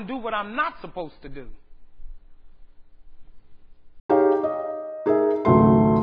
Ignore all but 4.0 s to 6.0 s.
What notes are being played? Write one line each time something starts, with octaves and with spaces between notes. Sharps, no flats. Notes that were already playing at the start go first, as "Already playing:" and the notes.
D#4 G4 G#4 C#5 F5
D#5
D#4 G#4 A#4 E5
G#1 C#2 F#3 A3 C6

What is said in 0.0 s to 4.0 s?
and do what I'm not supposed to do.